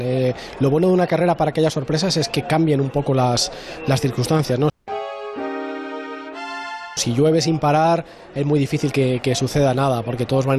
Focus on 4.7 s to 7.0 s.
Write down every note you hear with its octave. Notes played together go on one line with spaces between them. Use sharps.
G#4 C#5 E5 G5
C#4 D#4 G4 A#4 D#5
F5 A5 C6